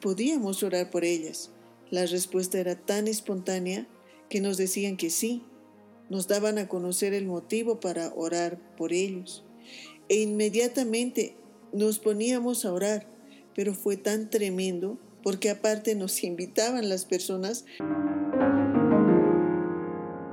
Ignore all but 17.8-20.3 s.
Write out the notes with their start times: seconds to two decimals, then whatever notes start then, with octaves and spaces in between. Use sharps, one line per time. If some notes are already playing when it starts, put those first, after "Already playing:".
Already playing: G2 D#3 G3 D#4
17.90 G2
18.07 G2
18.24 G2
18.33 C4
18.40 G#2 C#4
18.58 G#2
18.74 D#3 A#3
18.91 D#3 G#3
19.08 F3 G#3
19.24 G#3